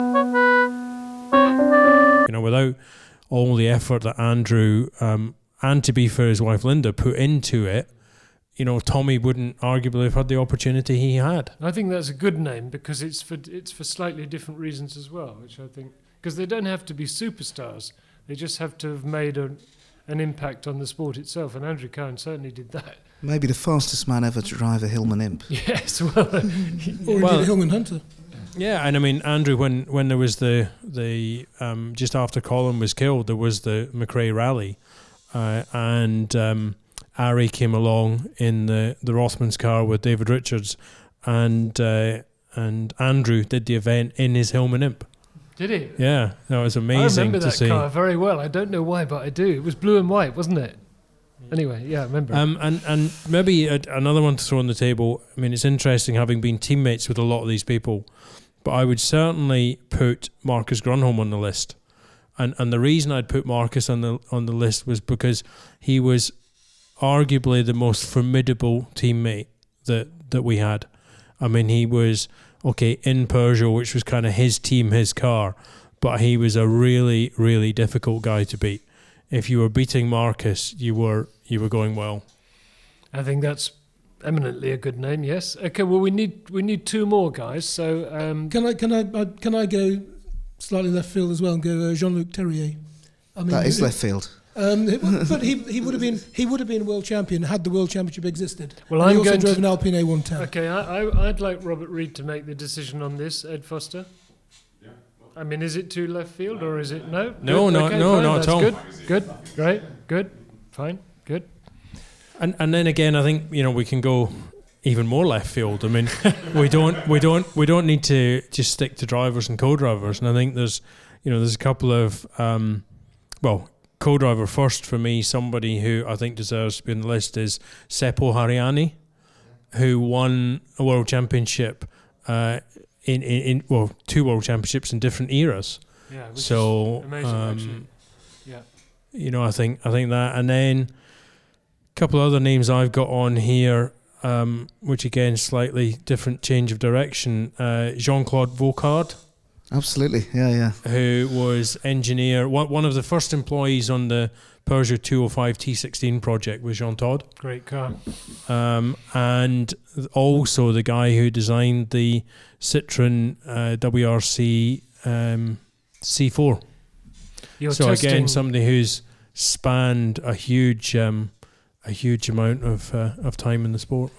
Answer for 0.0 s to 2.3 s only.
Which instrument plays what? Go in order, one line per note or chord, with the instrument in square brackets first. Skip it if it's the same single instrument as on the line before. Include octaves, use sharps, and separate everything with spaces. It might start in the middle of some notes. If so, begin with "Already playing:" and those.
Already playing: [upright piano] B3
[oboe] C#5
B4
[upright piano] C4 [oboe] C#5
[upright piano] D4
[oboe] D5
[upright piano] C#4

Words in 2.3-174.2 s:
You know, without all the effort that Andrew um, and to be fair, his wife Linda put into it, you know, Tommi wouldn't arguably have had the opportunity he had. I think that's a good name because it's for it's for slightly different reasons as well, which I think because they don't have to be superstars; they just have to have made a, an impact on the sport itself. And Andrew Cowan certainly did that. Maybe the fastest man ever to drive a Hillman Imp. Yes, well, Or Well- indeed Hillman Hunter. Yeah, and I mean Andrew, when when there was the the um, just after Colin was killed, there was the McRae rally, uh, and um, Ari came along in the the Rothmans car with David Richards, and uh, and Andrew did the event in his Hillman Imp. did he? Yeah, that was amazing. I remember that see. car very well. I don't know why, but I do. It was blue and white, wasn't it? Anyway, yeah, I remember. Um, and and maybe a, another one to throw on the table. I mean, it's interesting having been teammates with a lot of these people, but I would certainly put Marcus Grönholm on the list. And and the reason I'd put Marcus on the on the list was because he was arguably the most formidable teammate that that we had. I mean, he was okay in Peugeot, which was kind of his team, his car, but he was a really really difficult guy to beat. If you were beating Marcus, you were you were going well. I think that's eminently a good name. Yes. Okay. Well, we need we need two more guys. So um, Can I can I, I can I go slightly left field as well and go uh, Jean-Luc Thérier? I mean, That is left field. Um, but he, he would have been he would have been world champion had the world championship existed. Well, And I'm also going drove to- an Alpine A110. Okay, I, I, I'd like Robert Reid to make the decision on this, Ed Foster. Yeah. I mean, is it too left field or is it no? No, Good, no, okay, no, fine, not at all. Good, good, great, good, fine, good. And and then again, I think you know we can go even more left field. I mean, we don't we don't we don't need to just stick to drivers and co-drivers. And I think there's you know there's a couple of um, well co-driver first for me. Somebody who I think deserves to be on the list is Seppo Harjanne, who won a world championship. Uh, in, in, in well, two world championships in different eras. Yeah, which so is amazing, um, Yeah. you know, I think I think that, and then a couple of other names I've got on here, um, which again slightly different change of direction. Uh, Jean Claude Vaucard, Absolutely. Yeah, yeah. who was engineer, one one of the first employees on the Peugeot 205 T16 project was Jean Todt, Great car. um, and also the guy who designed the Citroen uh, WRC um, C4. You're so testing, again, somebody who's spanned a huge, um, a huge amount of uh, of time in the sport.